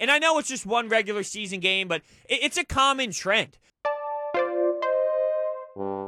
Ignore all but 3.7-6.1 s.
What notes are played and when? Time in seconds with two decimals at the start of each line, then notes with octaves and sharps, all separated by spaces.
3.85 D5 A5
4.34 F4 C5 D5
4.82 C5 D#5
5.77 G2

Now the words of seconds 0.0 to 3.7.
And I know it's just one regular season game, but it, it's a common trend.